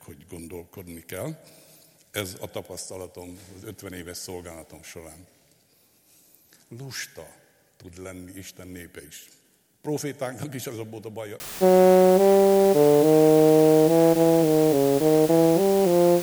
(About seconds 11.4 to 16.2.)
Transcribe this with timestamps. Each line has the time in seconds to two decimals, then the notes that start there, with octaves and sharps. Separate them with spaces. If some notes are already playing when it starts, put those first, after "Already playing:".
11.62 F#3
12.18 G3
12.75 D3
13.03 D#3
13.88 E3
14.16 E3
14.44 D#3
14.72 C#3
15.00 D#3
15.29 E3
15.58 G3
15.86 F3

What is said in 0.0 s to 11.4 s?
hogy gondolkodni kell. Ez a tapasztalatom az 50 éves szolgálatom során. Lusta tud lenni Isten népe is. Profétáknak is ez volt a baja,